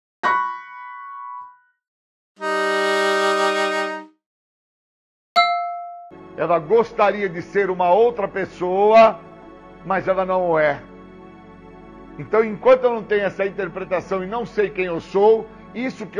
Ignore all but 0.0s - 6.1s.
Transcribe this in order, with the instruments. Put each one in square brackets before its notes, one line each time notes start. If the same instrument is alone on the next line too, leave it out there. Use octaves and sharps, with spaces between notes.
[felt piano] B5 C#6 F#6 A#6
[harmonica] G3 D#4
[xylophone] F5 E6